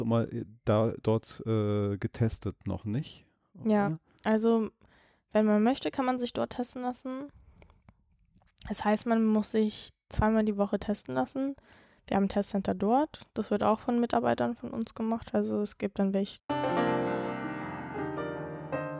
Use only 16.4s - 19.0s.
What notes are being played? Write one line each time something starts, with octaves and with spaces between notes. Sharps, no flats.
C3 D4
C4
F3
A#3 D4
C2
C2
C3
D#3
F2
F2
G#4
D3 D#4 G4
F3 A#4 D5
D#2
D#2
D3 C5 D#5